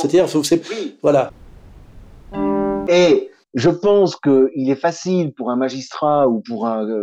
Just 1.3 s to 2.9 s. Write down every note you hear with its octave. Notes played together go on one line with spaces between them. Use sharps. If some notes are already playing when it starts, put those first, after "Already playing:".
E3 G3 G#3 D4